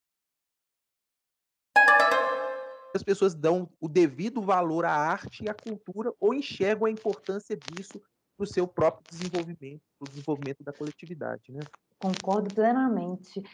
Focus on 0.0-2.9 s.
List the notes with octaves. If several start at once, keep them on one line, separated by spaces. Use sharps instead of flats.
G#5
D5
E5
C5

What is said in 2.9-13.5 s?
as pessoas dão o devido valor à arte e à cultura ou enxergam a importância disso para o seu próprio desenvolvimento, para o desenvolvimento da coletividade, né? Concordo plenamente.